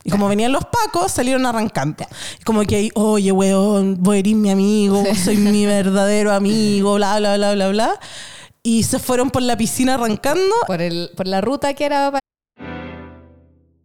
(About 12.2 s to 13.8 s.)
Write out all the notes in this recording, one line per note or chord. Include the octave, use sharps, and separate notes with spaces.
E2 C3 G3 B3 D4